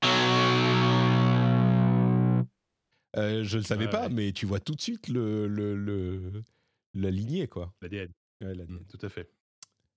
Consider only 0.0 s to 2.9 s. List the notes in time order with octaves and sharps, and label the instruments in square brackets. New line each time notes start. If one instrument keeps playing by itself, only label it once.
[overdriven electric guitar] B1 F#3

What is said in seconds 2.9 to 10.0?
je le savais pas, mais tu vois tout de suite le, le, la lignée, quoi. L'ADN. Mmh, tout à fait.